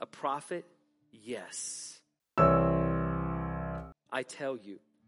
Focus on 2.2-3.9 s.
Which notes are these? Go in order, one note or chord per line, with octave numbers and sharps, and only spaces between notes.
C2 E3 C4 C#5 E6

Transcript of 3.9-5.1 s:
I tell you,